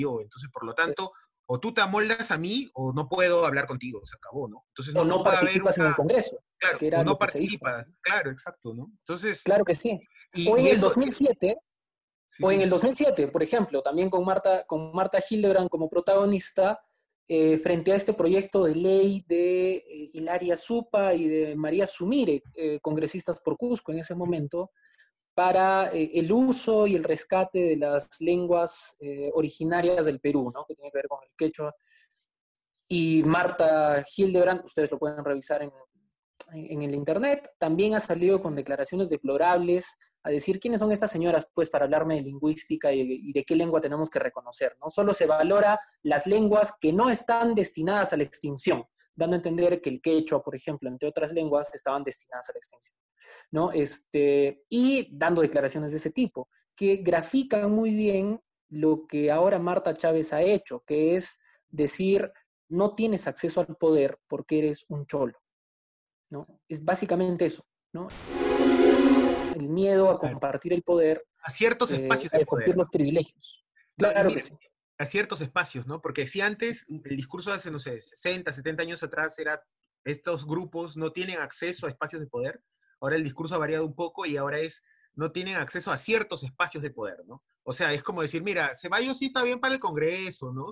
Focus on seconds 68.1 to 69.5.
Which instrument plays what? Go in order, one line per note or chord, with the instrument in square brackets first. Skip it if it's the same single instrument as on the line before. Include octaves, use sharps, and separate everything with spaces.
[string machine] C4 C#4 F4 F#4 G#4 B4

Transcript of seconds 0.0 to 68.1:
yo, entonces, por lo tanto, o tú te amoldas a mí o no puedo hablar contigo, se acabó, ¿no? Entonces, O no participas en el Congreso, Claro, que era o no participas, claro, exacto, ¿no? Entonces, claro que sí. y- O en y el eso- 2007, sí, O en el 2007, por ejemplo, también con Marta, con Marta Hildebrand como protagonista, eh, frente a este proyecto de ley de eh, Hilaria Supa y de María Sumire, eh, congresistas por Cusco en ese momento, para eh, el uso y el rescate de las lenguas eh, originarias del Perú, ¿no? que tiene que ver con el quechua. Y Marta Hildebrand, ustedes lo pueden revisar en, en el internet, también ha salido con declaraciones deplorables a decir quiénes son estas señoras, pues para hablarme de lingüística y, de qué lengua tenemos que reconocer, ¿no? Solo se valora las lenguas que no están destinadas a la extinción, dando a entender que el quechua, por ejemplo, entre otras lenguas, estaban destinadas a la extinción, ¿no? Este, y dando declaraciones de ese tipo, que grafican muy bien lo que ahora Marta Chávez ha hecho, que es decir, no tienes acceso al poder porque eres un cholo, ¿no? Es básicamente eso, ¿no?